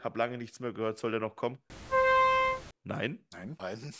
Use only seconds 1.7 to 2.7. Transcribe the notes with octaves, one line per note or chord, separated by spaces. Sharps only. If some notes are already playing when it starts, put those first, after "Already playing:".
C5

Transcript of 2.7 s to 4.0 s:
Nein. Nein. Nein.